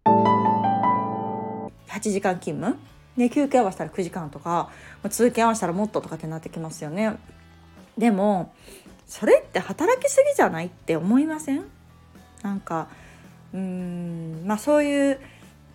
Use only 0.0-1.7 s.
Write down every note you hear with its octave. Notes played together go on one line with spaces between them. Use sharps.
A2 G3 A5
B5
A5
G5
B5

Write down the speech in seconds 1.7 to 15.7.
8時間勤務。で休憩合わせたら9時間とか 通勤合わせたらもっととかってなってきますよね。でもそれって働きすぎじゃないって思いません？なんかうんまあそういう